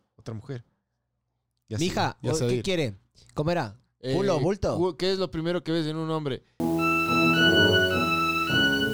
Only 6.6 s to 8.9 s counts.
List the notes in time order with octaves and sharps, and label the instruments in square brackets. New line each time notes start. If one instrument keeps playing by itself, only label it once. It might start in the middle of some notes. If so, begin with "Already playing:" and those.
Already playing: [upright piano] E2 E3
[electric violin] E6
[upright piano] E2 E3 [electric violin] E6
[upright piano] E2 E3
[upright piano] E2 E3 [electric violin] F#6
[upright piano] F#2 F#3
G#2 G#3
F#2 F#3
[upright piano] E2 E3 [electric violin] E6
[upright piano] C#2 C#3 [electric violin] F#6
[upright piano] A2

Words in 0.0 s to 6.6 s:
Otra mujer. Ya Mija, ya ¿o- sé ¿qué quiere? ¿Cómo era? Eh, ¿Culo, bulto? cu- ¿Qué es lo primero que ves en un hombre?